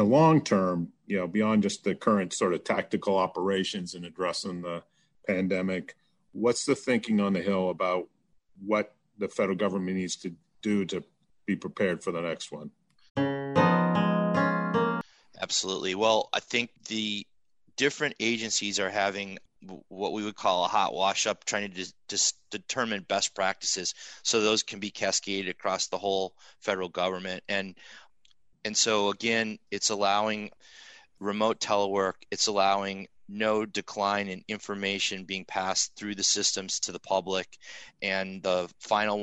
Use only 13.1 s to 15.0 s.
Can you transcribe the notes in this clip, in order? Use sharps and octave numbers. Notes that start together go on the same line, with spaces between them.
C#3
F3 B3 D#4
G#3
C#4 F4
A#3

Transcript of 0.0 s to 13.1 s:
the long term, you know, beyond just the current sort of tactical operations and addressing the pandemic, what's the thinking on the Hill about what the federal government needs to do to be prepared for the next one?